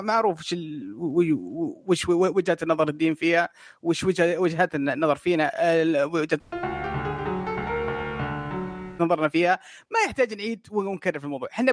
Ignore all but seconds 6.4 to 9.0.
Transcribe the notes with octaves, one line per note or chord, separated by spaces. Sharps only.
F4
D2 F#4
G4
D3
G#4
G4
F#3 G#4
A4
D2
A#4
D2
D3
F#3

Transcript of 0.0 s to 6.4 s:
معروف وش ال- وش وجهة النظر الدين فيها وش وجه- وجهات النظر فينا وجهة